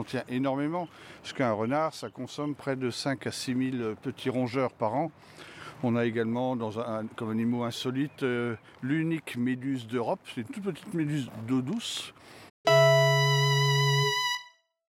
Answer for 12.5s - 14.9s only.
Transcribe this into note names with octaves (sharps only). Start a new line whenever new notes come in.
C#3 E5 B5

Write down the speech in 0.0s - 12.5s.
on tient énormément. Parce qu'un renard, ça consomme près de 5 à 6 000 petits rongeurs par an. On a également, comme animaux insolites, euh, l'unique méduse d'Europe. C'est une toute petite méduse d'eau douce